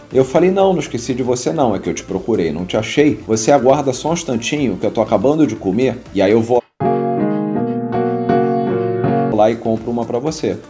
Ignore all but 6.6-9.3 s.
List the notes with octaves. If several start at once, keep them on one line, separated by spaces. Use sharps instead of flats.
C#3 F#3 A#3 G#4
D#3 G#3
B2 A#3
B2 F#3 A#3 F#4
C#3 F#3 A#3 F#4
A#2 F#3 A#3
C#3 F#3 A#3 F#4